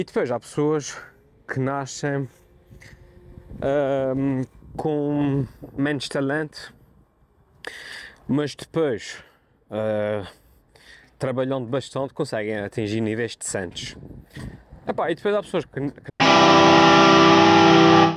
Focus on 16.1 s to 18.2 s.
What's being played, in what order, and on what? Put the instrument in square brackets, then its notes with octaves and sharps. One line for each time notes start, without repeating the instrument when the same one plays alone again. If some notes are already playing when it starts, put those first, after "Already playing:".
[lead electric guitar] E3 G3 [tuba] C4